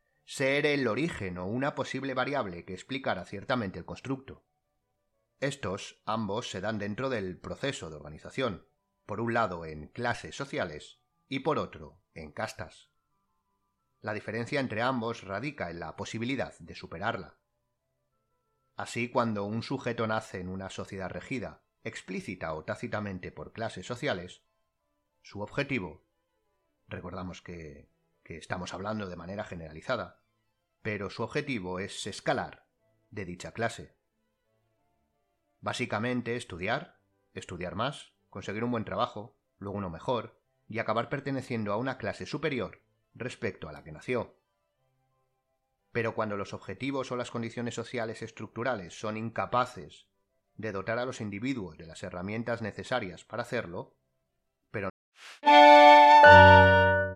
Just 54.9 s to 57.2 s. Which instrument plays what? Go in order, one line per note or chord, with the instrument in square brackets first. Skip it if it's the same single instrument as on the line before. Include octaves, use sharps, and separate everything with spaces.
[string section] D4 F#5 [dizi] A5
[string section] F#2 A#4 [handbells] D5 F#6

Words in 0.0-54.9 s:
ser el origen o una posible variable que explicara ciertamente el constructo. Estos ambos se dan dentro del proceso de organización, por un lado en clases sociales y por otro en castas. La diferencia entre ambos radica en la posibilidad de superarla. Así, cuando un sujeto nace en una sociedad regida, explícita o tácitamente por clases sociales, su objetivo, recordamos que, que estamos hablando de manera generalizada, pero su objetivo es escalar de dicha clase. Básicamente estudiar, estudiar más, conseguir un buen trabajo, luego uno mejor, y acabar perteneciendo a una clase superior respecto a la que nació. Pero cuando los objetivos o las condiciones sociales estructurales son incapaces de dotar a los individuos de las herramientas necesarias para hacerlo, pero